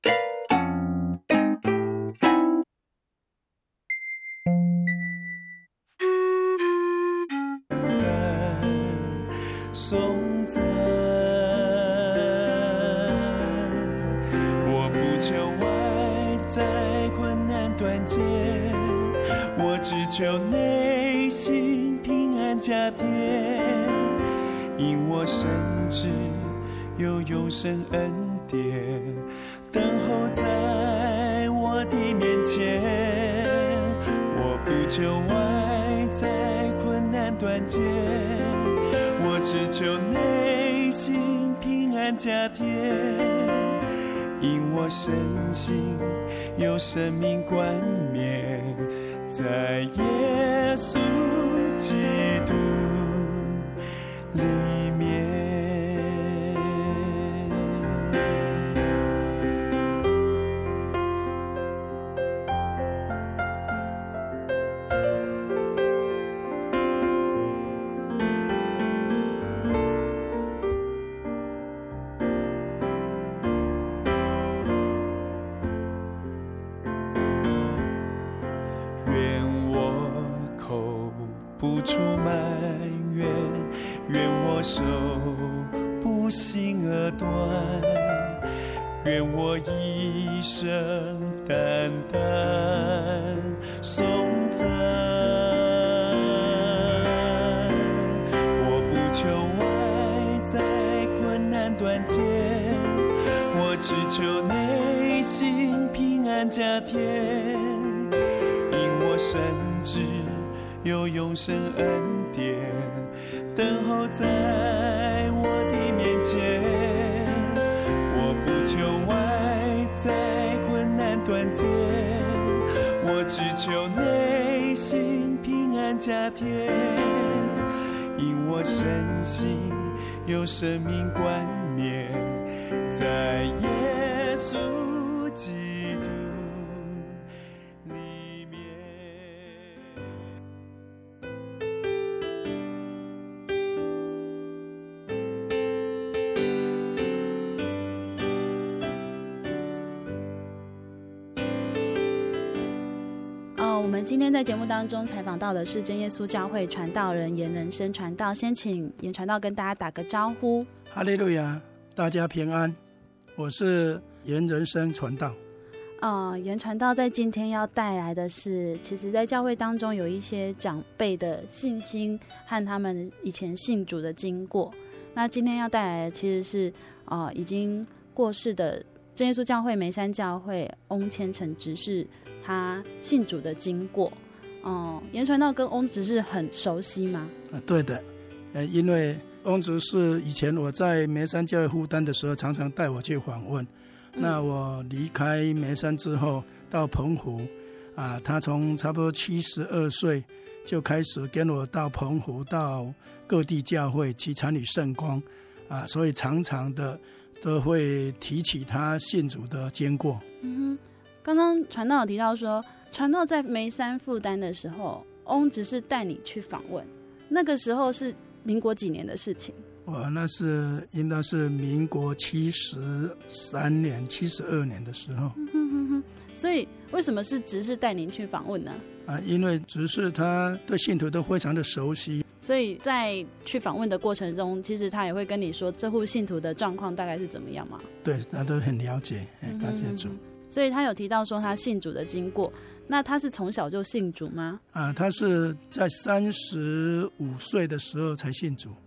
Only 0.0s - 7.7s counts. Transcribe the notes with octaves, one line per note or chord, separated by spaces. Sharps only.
A#4 B4 D5 F5
F2 C#4 F#5 A5
G#3 C4 D#4 D#5
A2 G4
C4 D#4 E4 D5 F#5 G#5
C7
F3
B6
F#4
F4
C#4